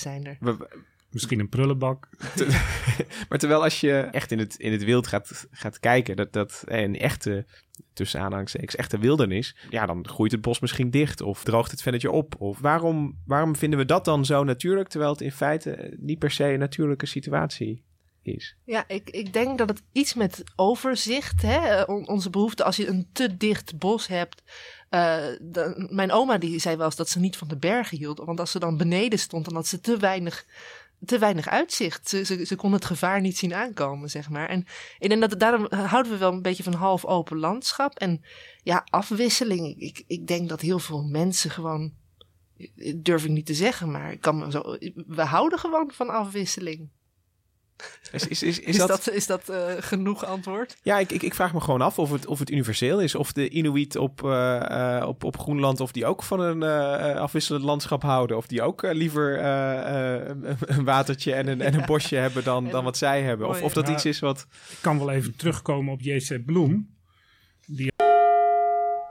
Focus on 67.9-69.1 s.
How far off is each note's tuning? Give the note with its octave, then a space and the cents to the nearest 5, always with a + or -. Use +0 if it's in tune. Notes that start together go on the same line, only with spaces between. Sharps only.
G#4 +15 F5 +0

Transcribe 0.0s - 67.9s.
zijn er. We- Misschien een prullenbak. Maar terwijl als je echt in het, in het wild gaat, gaat kijken, dat, dat een echte, tussen aanhalingstekens, echte wildernis, ja, dan groeit het bos misschien dicht of droogt het vennetje op. Of waarom, waarom vinden we dat dan zo natuurlijk, terwijl het in feite niet per se een natuurlijke situatie is? Ja, ik, ik denk dat het iets met overzicht, hè, eh, on- onze behoefte, als je een te dicht bos hebt. eh, dan- mijn oma die zei wel eens dat ze niet van de bergen hield, want als ze dan beneden stond, dan had ze te weinig, te weinig uitzicht. Ze, ze, ze kon het gevaar niet zien aankomen, zeg maar. En ik denk dat daarom houden we wel een beetje van half open landschap. En ja, afwisseling. Ik, ik denk dat heel veel mensen gewoon, durf ik niet te zeggen, maar ik kan zo, we houden gewoon van afwisseling. Is, is, is, is, Is dat, dat, is dat eh, genoeg antwoord? Ja, ik, ik, ik vraag me gewoon af of het, of het universeel is. Of de Inuit op, eh, eh, op, op Groenland, of die ook van een afwisselend landschap houden. Of die ook liever eh, eh, een- watertje en een, en een bosje hebben dan, dan wat zij hebben. Of, of dat Ja. iets is wat... Ik kan wel even terugkomen op J.C. Bloem. Die